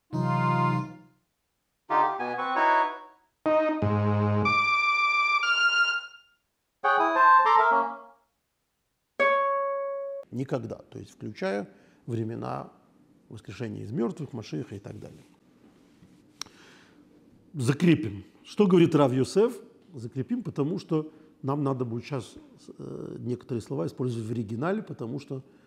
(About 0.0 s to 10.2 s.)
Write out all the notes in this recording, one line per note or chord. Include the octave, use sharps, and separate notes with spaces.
C3 E3 F#3 D#4 F4
D3 D#4 F4 G4
G4
B2 B3 G#5
C4 B4 C#6
D#4 E4 F#4 B4 C#5 C#6
D#4
G#2
D6
F6
G#4 C#5 F#5 G5
E4 D#6
C5 A5
A4 A#5 C6 D6
A#4 E5
A#3 C#4
C#5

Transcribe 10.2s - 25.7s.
никогда. То есть, включая времена воскрешения из мертвых, Машиха и так далее. Закрепим. Что говорит Рав Йосеф? Закрепим, потому что нам надо будет сейчас э, некоторые слова использовать в оригинале, потому что